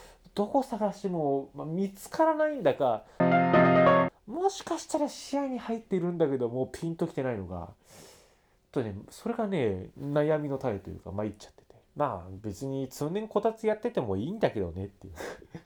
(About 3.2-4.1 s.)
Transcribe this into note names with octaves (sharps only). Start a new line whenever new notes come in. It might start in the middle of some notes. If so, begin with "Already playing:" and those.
Already playing: C3 F3 D#5
F5
C3 F3 D#5
D#5
D#5
C#5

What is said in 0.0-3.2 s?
どこ探しても、まあ、見つからないんだか、